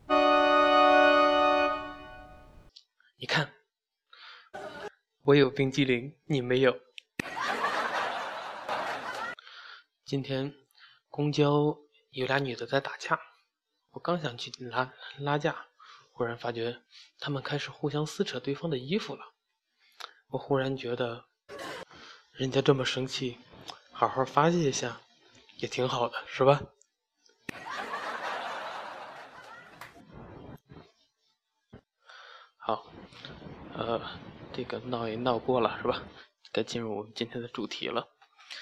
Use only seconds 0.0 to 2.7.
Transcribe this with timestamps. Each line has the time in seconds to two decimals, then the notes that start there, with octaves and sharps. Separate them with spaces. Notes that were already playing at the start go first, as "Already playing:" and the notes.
0.10 D4 F#4 D#5 F#5 D#6 F#6